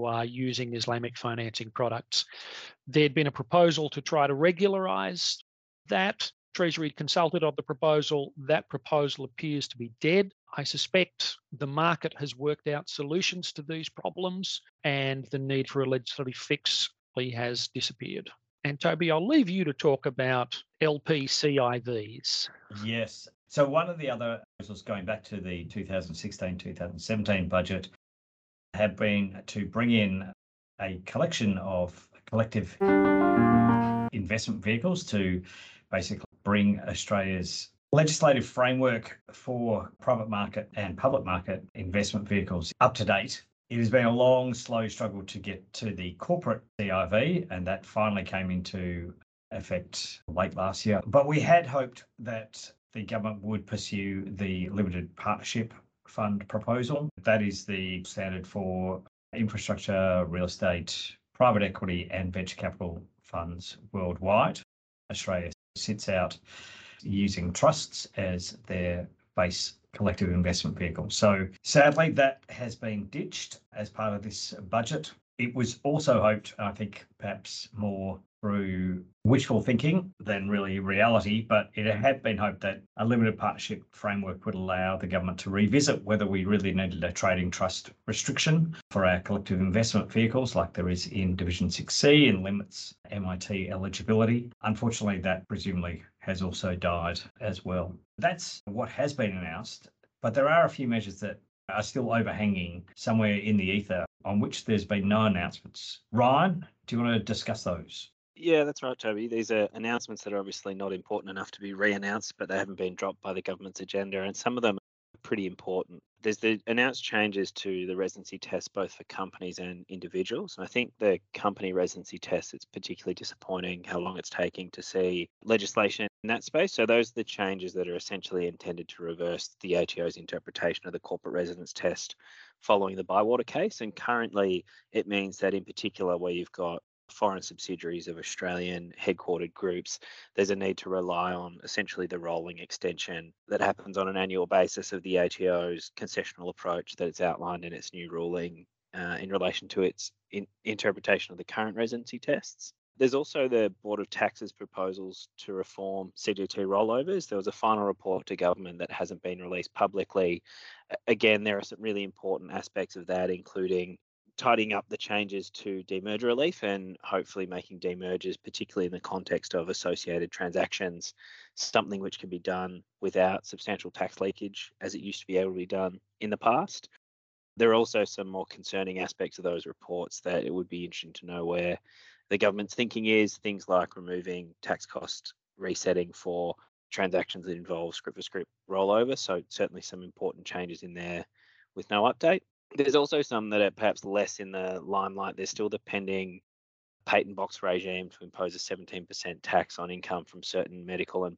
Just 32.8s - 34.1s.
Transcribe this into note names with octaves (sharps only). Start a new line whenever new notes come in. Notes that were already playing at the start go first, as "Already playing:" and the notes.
Already playing: G3
D4
D4
F4
A#2
A#2
A#3